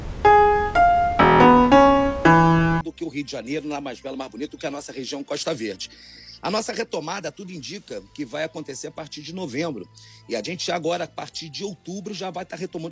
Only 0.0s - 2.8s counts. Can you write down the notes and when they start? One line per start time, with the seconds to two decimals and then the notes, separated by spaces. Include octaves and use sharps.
0.25 G#4
0.75 F5
1.19 E1
1.40 B3
1.72 C#4
2.25 E3